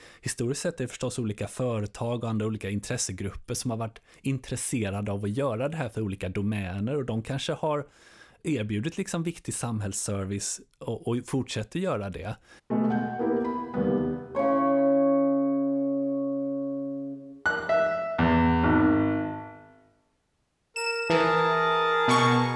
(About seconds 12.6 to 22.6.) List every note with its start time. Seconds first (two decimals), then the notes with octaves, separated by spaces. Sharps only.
12.70 B2 G#3 A3
12.90 F#5 G6
13.19 A#3 B3 E4 G4 A#4
13.44 B5
13.74 D#2 C3 G3 B3
14.35 C#3 E4 C#5 C#6
17.46 F#6
17.69 E5
18.18 E2
18.63 G#1
20.76 A#4 E7
21.10 E3 G#4 A#4 A5
22.08 B2 C#6